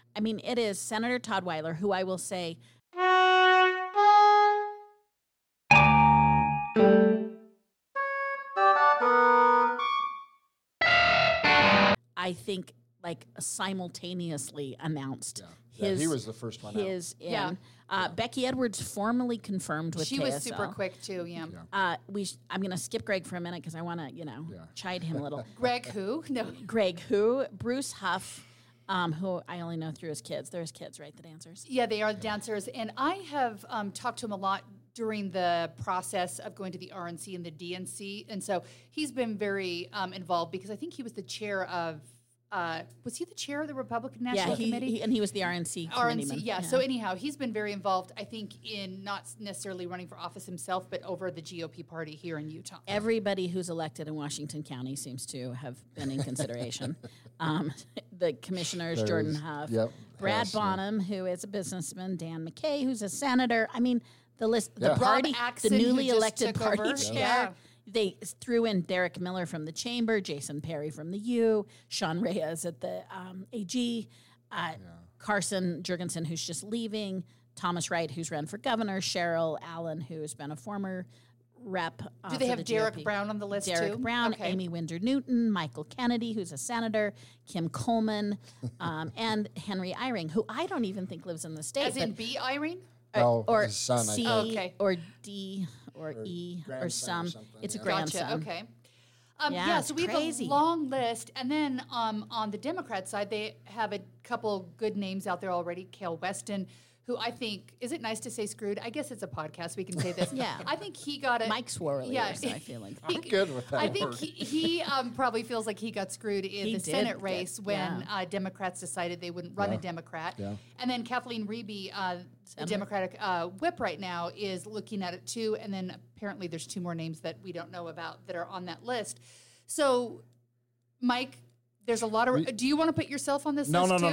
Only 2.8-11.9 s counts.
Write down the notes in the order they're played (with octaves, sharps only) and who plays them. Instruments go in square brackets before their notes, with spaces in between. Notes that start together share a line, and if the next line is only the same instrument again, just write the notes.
[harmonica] F#4
G#4
[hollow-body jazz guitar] D2 [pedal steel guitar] G#5 A#5 D6
[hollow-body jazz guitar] G3 A3
[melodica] C#5
G4 D5 E6
D5 F#5 A5
B3 A#4 B4 F#5
C#6 D6
[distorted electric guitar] E5 F5
D4 F#4
G2 G#3